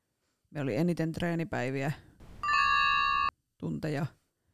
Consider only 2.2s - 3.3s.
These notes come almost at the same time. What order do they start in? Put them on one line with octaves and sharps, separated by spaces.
D6 A6 C#6 G#6